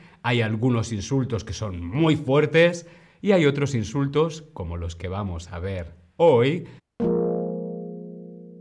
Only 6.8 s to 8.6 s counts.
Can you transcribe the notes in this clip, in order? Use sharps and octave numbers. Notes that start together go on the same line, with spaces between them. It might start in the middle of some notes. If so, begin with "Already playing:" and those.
F3 G#3 A#3